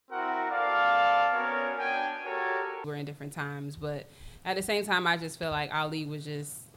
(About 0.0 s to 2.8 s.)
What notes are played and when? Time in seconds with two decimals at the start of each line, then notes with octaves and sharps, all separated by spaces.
0.11 C4 E4 F#4 A#4 F#5
0.50 C4 A4 D5 F5
1.33 B3 C#4 F#4 A#4 C#5
1.79 B3 D4 G5 G#5
2.26 F#4 G4 A4 A#4 C#5